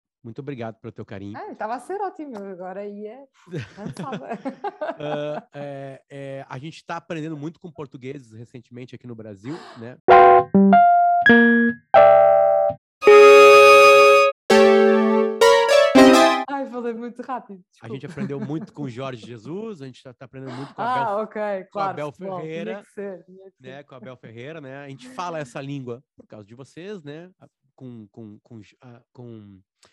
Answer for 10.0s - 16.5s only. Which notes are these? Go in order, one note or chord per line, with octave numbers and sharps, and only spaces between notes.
F#4 B4 F5 G5 C6
G3
F5
A#3 G#6
D5 E5 G5
G#4 C#5 D#6
A3 G4 A4 C#5
A#4 C#5 A#5 B5
C#5 D5 E5
C4 C#4 E4 G4 C5 D#5
E5 G5 G#5 C6 D#6 A6